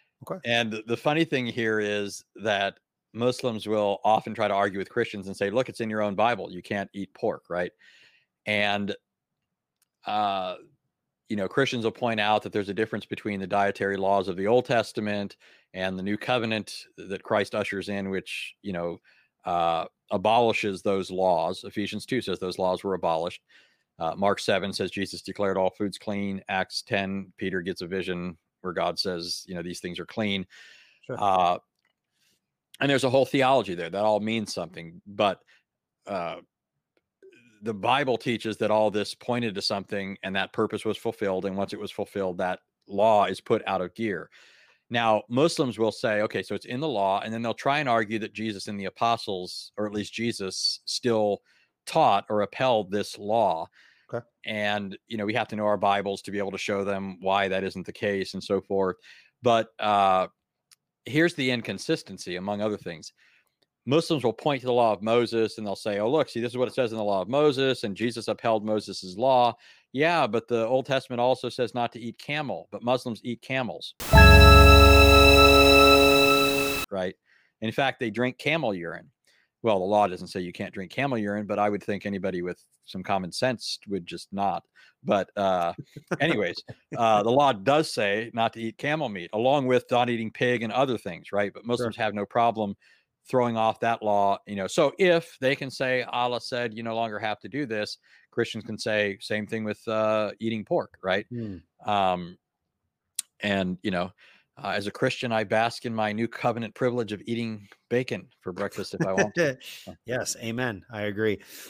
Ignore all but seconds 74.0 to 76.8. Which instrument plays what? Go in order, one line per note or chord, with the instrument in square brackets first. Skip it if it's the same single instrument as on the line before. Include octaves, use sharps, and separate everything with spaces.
[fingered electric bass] C#2 F#2 [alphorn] C#3 [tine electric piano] E5 A5 G#6 [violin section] E6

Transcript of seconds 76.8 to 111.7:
right? In fact, they drink camel urine. Well, the law doesn't say you can't drink camel urine, but I would think anybody with some common sense would just not. But, uh, anyways, uh, the law does say not to eat camel meat, along with not eating pig and other things, right? But Muslims sure. have no problem throwing off that law. You know, so if they can say Allah said you no longer have to do this, Christians can say same thing with uh, eating pork, right? Mm. Um, and you know, uh, as a Christian, I bask in my new covenant privilege of eating bacon for breakfast if I want. yes, amen. I agree.